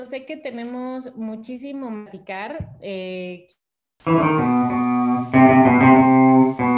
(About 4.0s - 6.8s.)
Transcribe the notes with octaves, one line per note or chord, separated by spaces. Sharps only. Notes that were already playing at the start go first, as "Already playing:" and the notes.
E3
D3
D#3
B2
B2
C3
C3
B2
C3
C3
B2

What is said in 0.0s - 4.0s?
Sé que tenemos muchísimo platicar. Eh,